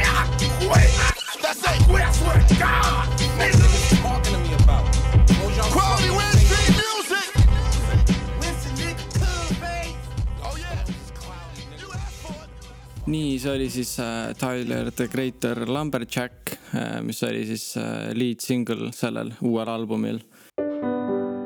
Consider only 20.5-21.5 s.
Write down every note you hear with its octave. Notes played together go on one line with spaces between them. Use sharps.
D4
B3
G3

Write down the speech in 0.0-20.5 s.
I quit. That's it. Quit. I swear to God. Niggas talking to me about. Quality Wednesday music. Nigga. Oh nii, see oli siis äh, Tyler the Creator Lumberjack, mis oli siis äh, lead single sellel uuel albumil.